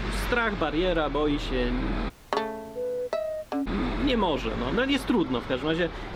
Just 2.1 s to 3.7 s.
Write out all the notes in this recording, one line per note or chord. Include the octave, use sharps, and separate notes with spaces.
C#3 A3
B4
D#5 E5
D3 C#4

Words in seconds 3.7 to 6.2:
nie może, no. no jest trudno w każdym razie.